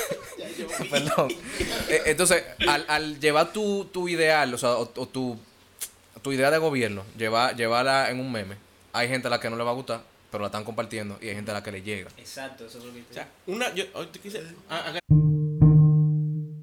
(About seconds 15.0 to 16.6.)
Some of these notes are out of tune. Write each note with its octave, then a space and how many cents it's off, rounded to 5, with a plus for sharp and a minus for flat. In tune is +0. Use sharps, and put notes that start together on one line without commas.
D#3 -45
D#3 -40